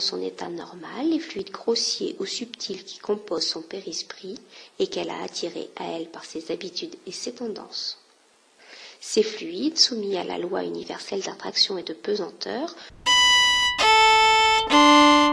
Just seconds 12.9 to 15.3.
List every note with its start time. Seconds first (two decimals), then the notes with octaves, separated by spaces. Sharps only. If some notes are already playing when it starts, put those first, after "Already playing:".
13.06 B5
13.79 A4
14.69 D4 C6